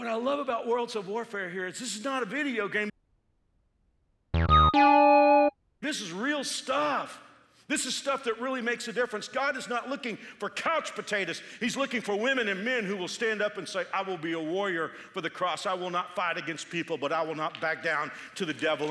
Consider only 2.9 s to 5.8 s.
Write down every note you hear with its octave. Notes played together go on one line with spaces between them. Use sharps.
E2
D#2 D#6
D4 G#5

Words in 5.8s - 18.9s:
this is real stuff. This is stuff that really makes a difference. God is not looking for couch potatoes. He's looking for women and men who will stand up and say, I will be a warrior for the cross. I will not fight against people, but I will not back down to the devil